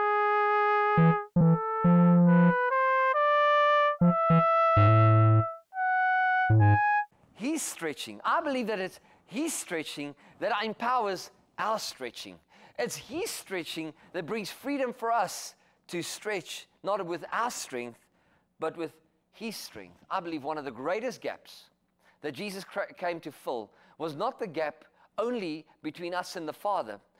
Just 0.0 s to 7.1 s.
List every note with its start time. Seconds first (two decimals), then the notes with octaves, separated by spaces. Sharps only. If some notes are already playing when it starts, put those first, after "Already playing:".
Already playing: G#4
0.97 E3
1.36 F3
1.41 E3 A4
1.84 F3
2.28 B4
2.71 C5
3.15 D5
4.01 F3 E5
4.30 E3
4.76 G#2
4.88 A2
5.75 F#5
6.50 A2
6.61 G#2 G#5